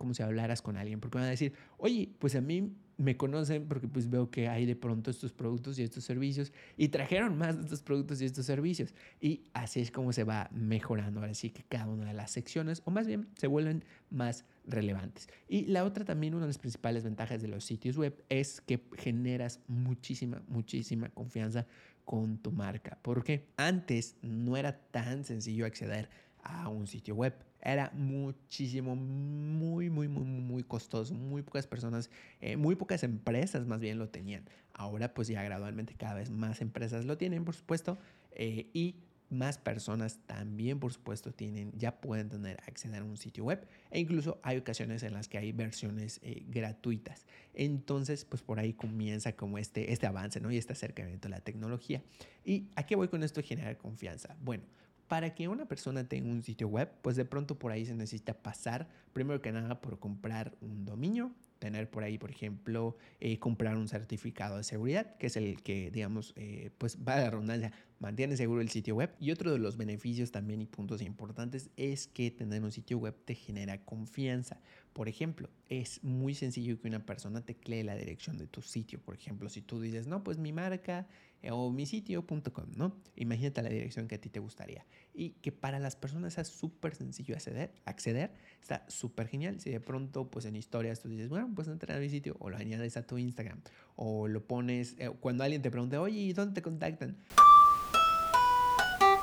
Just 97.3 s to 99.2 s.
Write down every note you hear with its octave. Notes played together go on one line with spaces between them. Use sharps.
D6
E5
B4
F#5
G4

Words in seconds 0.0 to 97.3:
Como si hablaras con alguien, porque van a decir, oye, pues a mí me conocen porque pues veo que hay de pronto estos productos y estos servicios y trajeron más de estos productos y estos servicios. Y así es como se va mejorando ahora sí que cada una de las secciones o más bien se vuelven más relevantes. Y la otra también, una de las principales ventajas de los sitios web es que generas muchísima, muchísima confianza con tu marca. Porque antes no era tan sencillo acceder a un sitio web. Era muchísimo, muy, muy, muy, muy costoso. Muy pocas personas, eh, muy pocas empresas más bien lo tenían. Ahora pues ya gradualmente cada vez más empresas lo tienen, por supuesto. Eh, y más personas también, por supuesto, tienen, ya pueden tener acceder a un sitio web e incluso hay ocasiones en las que hay versiones eh, gratuitas. Entonces, pues por ahí comienza como este, este avance, ¿no? Y este acercamiento a la tecnología. ¿Y a qué voy con esto? Generar confianza. Bueno, para que una persona tenga un sitio web, pues de pronto por ahí se necesita pasar, primero que nada, por comprar un dominio, tener por ahí, por ejemplo, eh, comprar un certificado de seguridad, que es el que, digamos, eh, pues va a la redundancia, mantiene seguro el sitio web. Y otro de los beneficios también y puntos importantes es que tener un sitio web te genera confianza. Por ejemplo, es muy sencillo que una persona te clee la dirección de tu sitio. Por ejemplo, si tú dices, no, pues mi marca eh, o mi sitio.com, ¿no? Imagínate la dirección que a ti te gustaría. Y que para las personas sea súper sencillo acceder, acceder, está súper genial. Si de pronto, pues en historias tú dices, bueno, pues entra a mi sitio o lo añades a tu Instagram o lo pones, eh, cuando alguien te pregunte, oye, ¿y dónde te contactan?